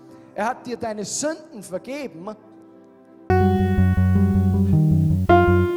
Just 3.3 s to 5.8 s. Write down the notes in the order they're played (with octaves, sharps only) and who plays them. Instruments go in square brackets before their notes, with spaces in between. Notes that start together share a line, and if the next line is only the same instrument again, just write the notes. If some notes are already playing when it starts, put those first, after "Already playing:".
Already playing: [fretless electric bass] F#2 [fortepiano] F#4
[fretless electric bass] G3
F#2
F#2
F#2
G3
F#2
G3
D#3
F#2
F#2
[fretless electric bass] F#2 [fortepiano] F4
[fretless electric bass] F#2